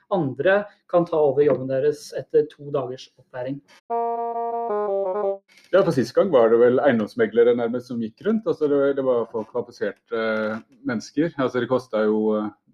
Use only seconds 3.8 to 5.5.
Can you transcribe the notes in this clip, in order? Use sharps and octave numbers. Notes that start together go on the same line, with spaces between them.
A#3
A#3
A#3
A#3
G#3
G3
F#3
G#3
G3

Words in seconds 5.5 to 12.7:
Ja, for Sist gang var det vel eiendomsmeglere nærmest som gikk rundt. Altså, det, var for kvalifiserte mennesker. Altså, det jo,